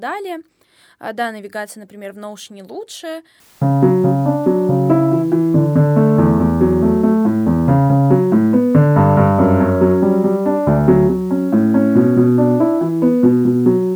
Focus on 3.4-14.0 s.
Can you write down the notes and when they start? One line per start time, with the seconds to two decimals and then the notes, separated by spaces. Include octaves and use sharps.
3.61 C#3
3.82 F#3
4.04 C#3
4.26 D4
4.46 F#3
4.69 C#3
4.90 E4
5.11 E3
5.32 E3
5.54 D3
5.75 D3
5.96 A3
6.18 E2
6.40 E2
6.61 F#3
6.82 A3
7.03 A3
7.25 A2
7.46 E2
7.68 C#3
7.90 C#3
8.10 F#3
8.32 A2
8.53 B3
8.75 D3
8.96 G2
9.17 G2
9.39 F#2
9.60 C#4
9.81 F#3
10.02 G3
10.24 G3
10.46 D4
10.67 D2
10.88 F#3
11.10 F#3
11.31 C#4
11.52 A2
11.74 C#4
11.95 B2
12.16 B2
12.38 D4
12.60 E4
12.81 E3
13.02 B3
13.23 B2
13.45 B2
13.66 F#3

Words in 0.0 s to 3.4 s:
далее. А, да, навигация, например, в Notion лучше,